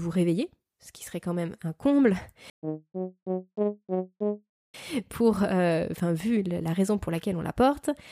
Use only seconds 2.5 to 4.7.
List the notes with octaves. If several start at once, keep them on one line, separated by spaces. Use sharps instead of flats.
D#3
F#3
F#3
G#3
F#3
G#3